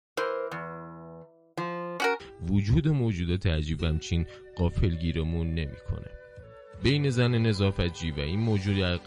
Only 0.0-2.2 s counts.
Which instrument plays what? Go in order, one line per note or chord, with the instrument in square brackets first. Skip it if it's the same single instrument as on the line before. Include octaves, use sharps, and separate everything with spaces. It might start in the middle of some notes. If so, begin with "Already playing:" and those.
[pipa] E3 [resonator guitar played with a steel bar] A#4 C5
[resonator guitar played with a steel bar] E2
F3
[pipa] C#4 F#4 A#4